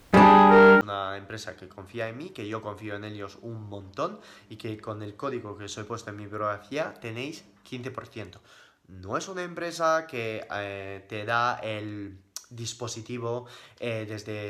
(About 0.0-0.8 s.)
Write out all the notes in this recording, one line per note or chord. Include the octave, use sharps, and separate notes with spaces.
G3 D4 G#4
A#4